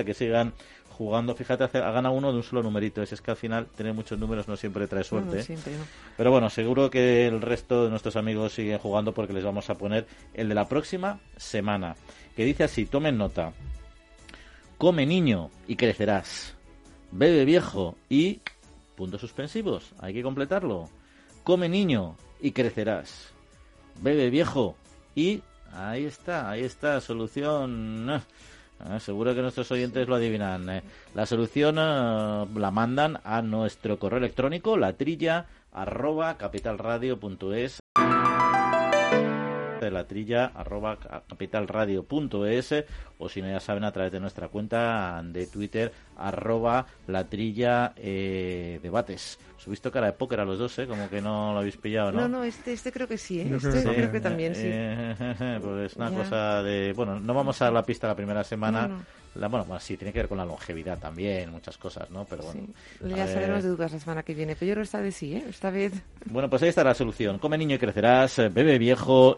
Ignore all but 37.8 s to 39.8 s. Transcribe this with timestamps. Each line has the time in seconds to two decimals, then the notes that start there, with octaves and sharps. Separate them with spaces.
37.96 C2 B2 B3 E4 D6
38.11 E6
38.25 D6
38.40 B5
38.54 G5
38.73 E5
38.93 D5
39.12 D3 A3 B4